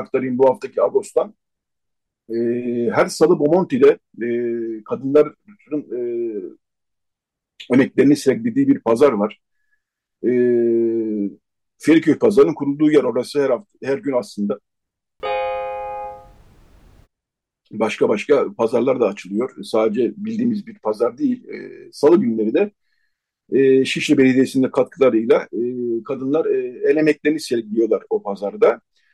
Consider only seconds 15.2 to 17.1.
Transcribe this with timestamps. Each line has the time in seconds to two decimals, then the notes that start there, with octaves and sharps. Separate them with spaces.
15.23 G#4 C5 F5 G#5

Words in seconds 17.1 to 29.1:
Başka başka pazarlar da açılıyor. Sadece bildiğimiz bir pazar değil. E, Salı günleri de e, Şişli Belediyesi'nin katkılarıyla e, kadınlar e, el emeklerini sergiliyorlar o pazarda.